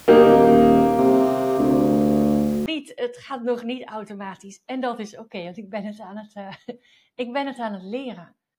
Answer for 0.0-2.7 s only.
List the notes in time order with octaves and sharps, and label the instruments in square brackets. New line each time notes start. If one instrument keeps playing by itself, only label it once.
[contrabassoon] G1 [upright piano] A#3 D#4 G4
[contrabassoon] D#1
C3
D2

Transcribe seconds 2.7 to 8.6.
niet, het gaat nog niet automatisch. En dat is oké, want ik ben het aan het, uh, ik ben het aan het leren.